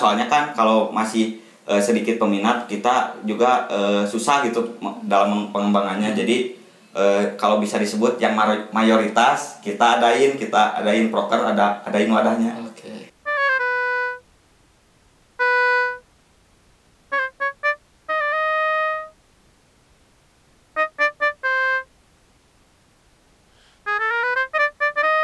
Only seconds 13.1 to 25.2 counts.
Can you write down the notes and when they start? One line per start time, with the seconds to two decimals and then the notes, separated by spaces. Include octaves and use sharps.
13.26 D5
13.37 C#5
13.49 C5
13.59 B4
15.40 B4
17.12 C#5
17.18 C5
17.41 C#5
17.64 D5
18.09 D#5
18.20 D5
18.32 D#5
20.77 D#5
20.99 D5
21.21 D5
21.44 C5
23.86 G#4
23.99 A4
24.11 A#4
24.23 B4
24.36 C5
24.54 D#5
24.58 D5
24.81 D5
24.96 D5
25.03 D#5